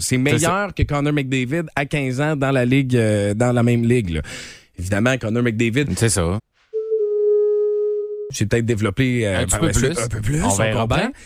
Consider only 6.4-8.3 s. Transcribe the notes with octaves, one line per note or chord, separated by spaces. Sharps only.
A4
G#4